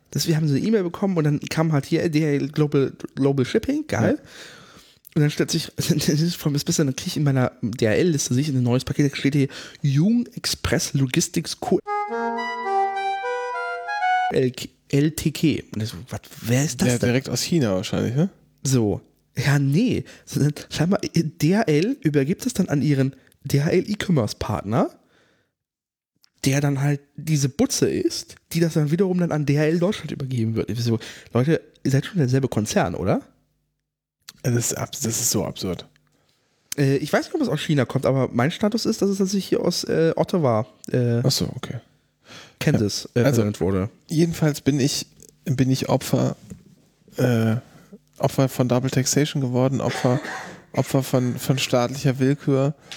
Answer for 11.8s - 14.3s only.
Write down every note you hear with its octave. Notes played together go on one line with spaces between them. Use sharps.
G#4
A#3
B5
G4
G5
B4
F5
G#5
F#5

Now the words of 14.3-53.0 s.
LTK. Und ich so, was, wer ist das Ja, denn? direkt aus China wahrscheinlich, ne? So. Ja, nee. Scheinbar, äh, DHL übergibt es dann an ihren DHL E-Commerce-Partner, der dann halt diese Butze ist, die das dann wiederum dann an DHL Deutschland übergeben wird. Ich so, Leute, ihr seid schon derselbe Konzern, oder? Das ist, das ist so absurd. Äh, ich weiß nicht, ob es aus China kommt, aber mein Status ist, dass es tatsächlich hier aus äh, Ottawa, äh, Achso, okay. Kansas, äh, Also- versendet wurde. Jedenfalls bin ich, bin ich Opfer, äh, Opfer von Double Taxation geworden, Opfer, Opfer von, von staatlicher Willkür,